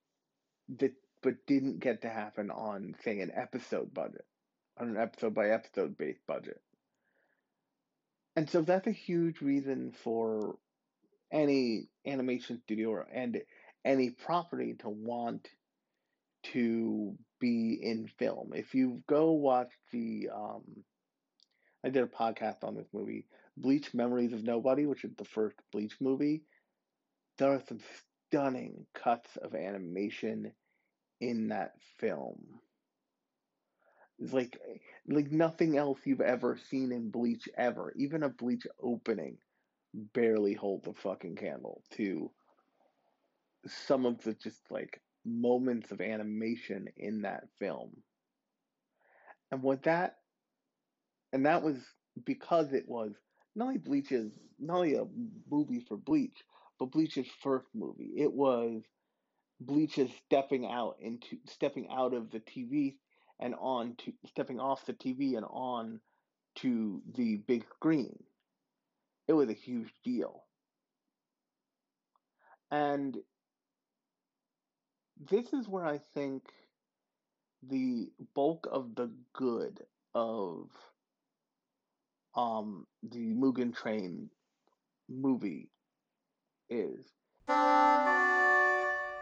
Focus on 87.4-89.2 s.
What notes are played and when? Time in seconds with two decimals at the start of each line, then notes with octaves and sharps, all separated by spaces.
87.49 C4 D4
88.06 F#4 D5